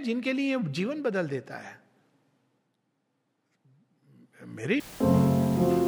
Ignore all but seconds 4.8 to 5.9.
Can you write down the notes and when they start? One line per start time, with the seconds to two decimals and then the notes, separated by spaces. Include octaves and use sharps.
5.00 F#2 C#3 A3 C4
5.57 F3 C4 F#4